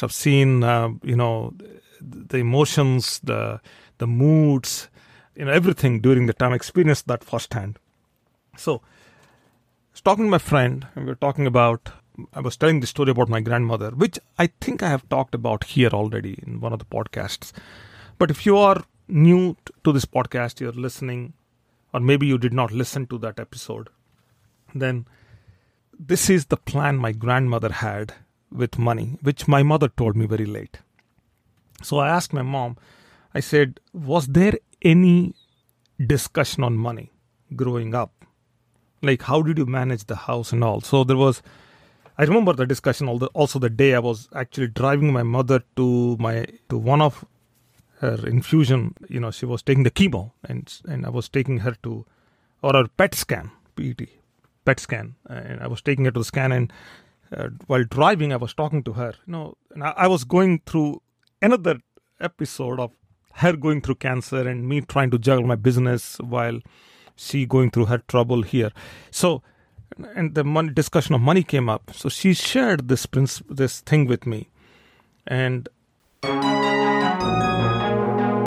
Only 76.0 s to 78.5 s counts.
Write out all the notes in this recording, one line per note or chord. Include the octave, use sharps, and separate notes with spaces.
C#3 C#6
G#3 B5
G#3 A#5
G#3
F#3 B5
A#1 D#6
A#1 G#6
A#2
G#3
B2
G#3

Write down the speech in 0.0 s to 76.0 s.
I've seen, uh, you know, the emotions, the the moods, you know, everything during the time. I experienced that firsthand. So talking to my friend, and we were talking about I was telling the story about my grandmother, which I think I have talked about here already in one of the podcasts. But if you are new to this podcast, you're listening, or maybe you did not listen to that episode, then this is the plan my grandmother had with money, which my mother told me very late. So I asked my mom, I said, Was there any discussion on money growing up? Like, how did you manage the house and all? So there was, I remember the discussion also the day I was actually driving my mother to my to one of her infusion. You know, she was taking the chemo, and and I was taking her to, or her PET scan, PET, PET scan, and I was taking her to the scan. And uh, while driving, I was talking to her. You know, and I, I was going through another episode of her going through cancer and me trying to juggle my business while she going through her trouble here. So, and the money, discussion of money came up. So she shared this prince, this thing with me, and